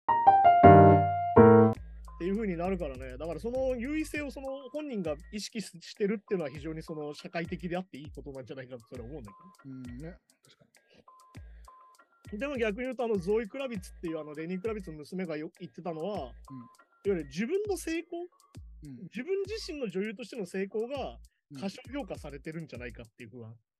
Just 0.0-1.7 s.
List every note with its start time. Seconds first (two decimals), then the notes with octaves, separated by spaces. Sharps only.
0.08 A#5
0.27 G5
0.44 F5
0.63 G2 D#3 F5
1.36 A2 A#4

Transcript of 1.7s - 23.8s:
っていう風になるからね、だからその優位性をその本人が意識してるっていうのは非常にその社会的であっていいことなんじゃないかとそれは思うんだけうんね、確かど。でも逆に言うと、あのゾイ・クラビッツっていうあのレニー・クラビッツの娘がよ言ってたのは、いわゆる自分の成功、に。うん自分自身の女優としての成功がうん過小評価されてるんじゃないかっていう不安。